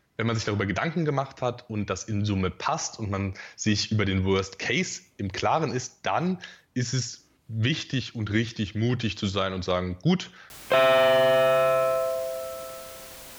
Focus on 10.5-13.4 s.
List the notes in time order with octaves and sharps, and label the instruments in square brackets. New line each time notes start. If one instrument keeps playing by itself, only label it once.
[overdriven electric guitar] C5 E5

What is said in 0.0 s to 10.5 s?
wenn man sich darüber Gedanken gemacht hat und das in Summe passt und man sich über den Worst Case im Klaren ist, dann ist es wichtig und richtig mutig zu sein und sagen, gut,